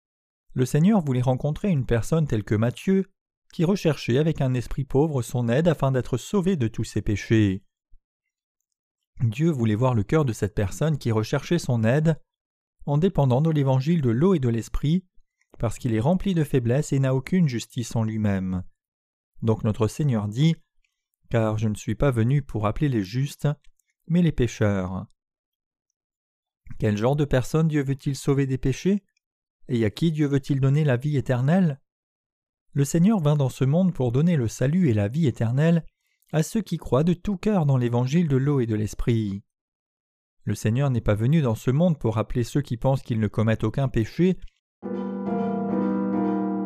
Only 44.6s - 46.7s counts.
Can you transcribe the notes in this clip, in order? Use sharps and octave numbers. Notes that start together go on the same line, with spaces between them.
A#2 G3 B3
A2 E3 G3 A#3
B2 G3 B3 D#4
A#2 G3 A#3 D#4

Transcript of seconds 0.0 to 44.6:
le Seigneur voulait rencontrer une personne telle que Matthieu, qui recherchait avec un esprit pauvre son aide afin d'être sauvé de tous ses péchés. Dieu voulait voir le cœur de cette personne qui recherchait son aide en dépendant de l'évangile de l'eau et de l'esprit, parce qu'il est rempli de faiblesse et n'a aucune justice en lui-même. Donc notre Seigneur dit Car je ne suis pas venu pour appeler les justes, mais les pécheurs. Quel genre de personne Dieu veut-il sauver des péchés? Et à qui Dieu veut-il donner la vie éternelle? Le Seigneur vint dans ce monde pour donner le salut et la vie éternelle à ceux qui croient de tout cœur dans l'évangile de l'eau et de l'esprit. Le Seigneur n'est pas venu dans ce monde pour appeler ceux qui pensent qu'ils ne commettent aucun péché